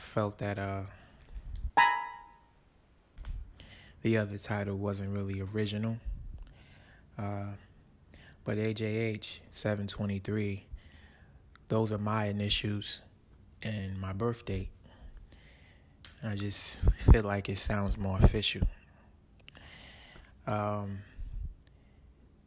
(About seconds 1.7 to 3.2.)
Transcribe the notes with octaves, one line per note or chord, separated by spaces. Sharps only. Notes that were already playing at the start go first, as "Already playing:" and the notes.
G#5 A#5 B5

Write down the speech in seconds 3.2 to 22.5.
the other title wasn't really original. Uh, but AJH723, those are my initials and my birth date. I just feel like it sounds more official. Um,